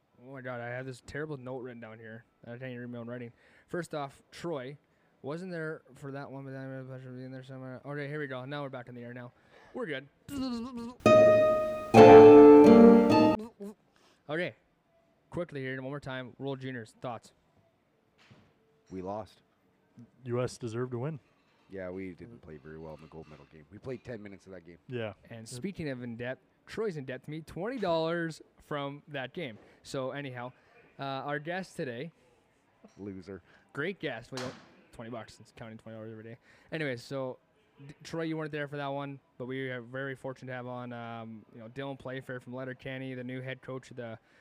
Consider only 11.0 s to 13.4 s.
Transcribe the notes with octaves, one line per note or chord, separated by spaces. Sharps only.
D#5
D4 A4 C5 F5 G5 G#5
G3 A#3
D#4 A5